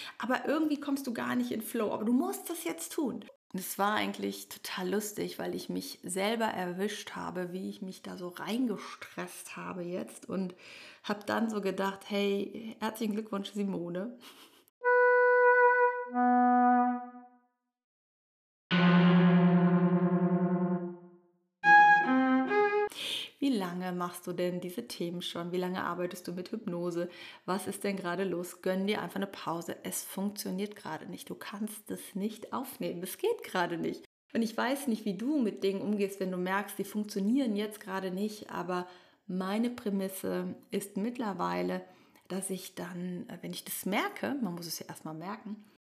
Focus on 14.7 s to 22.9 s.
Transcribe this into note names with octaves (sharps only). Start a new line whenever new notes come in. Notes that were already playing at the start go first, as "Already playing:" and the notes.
B4
B3
F3 F#3
G#5
C4
G#4